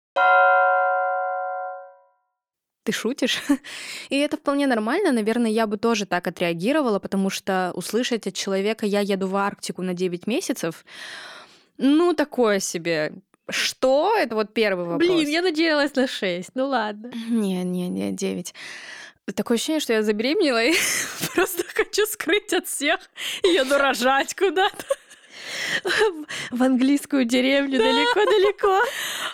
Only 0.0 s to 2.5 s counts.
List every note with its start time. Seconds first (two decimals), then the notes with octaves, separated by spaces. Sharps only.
0.16 C#5 E5 F#5 B5 C6 F6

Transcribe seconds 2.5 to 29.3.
Ты шутишь? И это вполне нормально. Наверное, я бы тоже так отреагировала, потому что услышать от человека «я еду в Арктику на 9 месяцев», Ну, такое себе. Что? Это вот первый вопрос. Блин, я надеялась на 6. Ну ладно. Не, не, не, 9. Такое ощущение, что я забеременела и просто хочу скрыть от всех и еду рожать куда-то. В английскую деревню далеко-далеко.